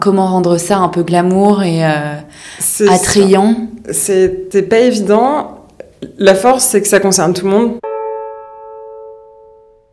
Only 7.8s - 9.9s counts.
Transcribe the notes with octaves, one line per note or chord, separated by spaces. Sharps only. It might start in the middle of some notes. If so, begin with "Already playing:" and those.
A4 C#5 A5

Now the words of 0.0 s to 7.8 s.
Comment rendre ça un peu glamour et euh, attrayant? C'était pas évident. La force, c'est que ça concerne tout le monde.